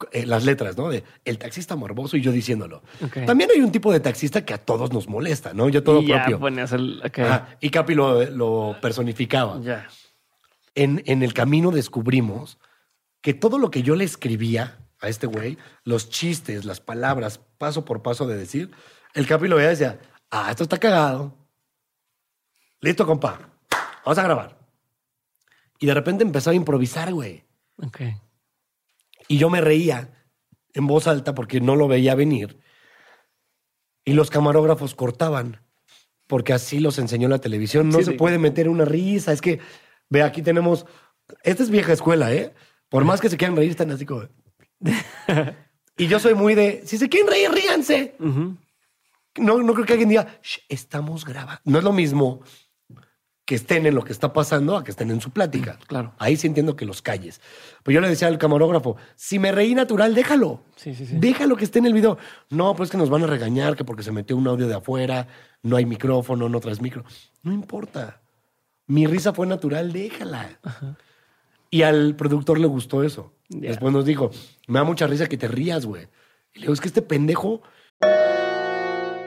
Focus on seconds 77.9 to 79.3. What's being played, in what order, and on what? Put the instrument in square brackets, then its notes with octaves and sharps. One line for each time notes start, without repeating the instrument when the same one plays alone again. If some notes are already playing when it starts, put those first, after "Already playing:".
[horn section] A#2 F3 F#4 [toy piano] D#5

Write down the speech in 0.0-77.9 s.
eh, las letras, ¿no? De el taxista morboso y yo diciéndolo. También hay un tipo de taxista que a todos nos molesta, ¿no? Yo todo y propio. el. Y Capi lo, lo personificaba Ya. En, en el camino descubrimos que todo lo que yo le escribía a este güey, los chistes, las palabras, paso por paso de decir, el Capi lo veía y decía, ah, esto está cagado. Listo, compa. Vamos a grabar. Y de repente empezó a improvisar, güey. Ok. Y yo me reía en voz alta porque no lo veía venir. Y los camarógrafos cortaban, porque así los enseñó la televisión. No Sí, se sí. puede meter una risa. Es que, ve, aquí tenemos. Esta es vieja escuela, ¿eh? Por más que se quieran reír, están así como. y yo soy muy de. Si se quieren reír, ríanse. No, no creo que alguien diga, "Shh, estamos grabando. No es lo mismo que estén en lo que está pasando a que estén en su plática. Claro. Ahí sí entiendo que los calles. Pues yo le decía al camarógrafo, si me reí natural, déjalo. Sí, sí, sí. Déjalo que esté en el video. No, pues que nos van a regañar, que porque se metió un audio de afuera, no hay micrófono, no traes micro. No importa. Mi risa fue natural, déjala. Y al productor le gustó eso. Después nos dijo, me da mucha risa que te rías, güey. Y le digo, es que este pendejo